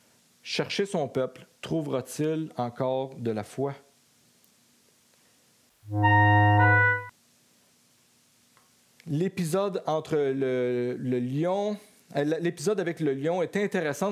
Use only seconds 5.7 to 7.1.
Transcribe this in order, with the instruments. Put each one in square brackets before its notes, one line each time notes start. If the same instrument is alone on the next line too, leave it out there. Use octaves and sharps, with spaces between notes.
[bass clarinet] G#2
[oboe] A#5
B4